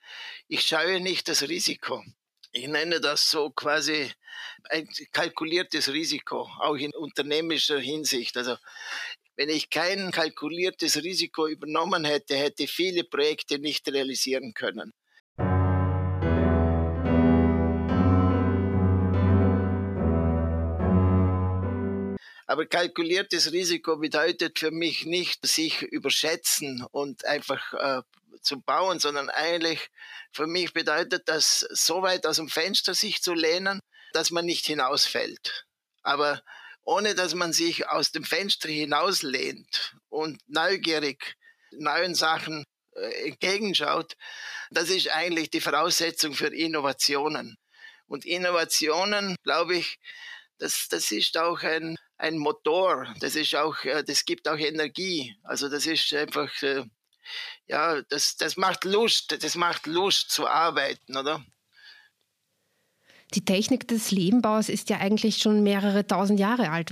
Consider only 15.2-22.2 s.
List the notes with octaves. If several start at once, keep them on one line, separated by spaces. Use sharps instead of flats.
F#2 D3 F#3
E2 E3 G3
D3 F#3
C4
E2 G3 B3
F#2 A3 C4
G3 B3
F#2
F#2 G3 B3
A3 C4
G3 B3
G3 B3
E2 F#3 A3
F#2 F#3 A3
G3 B3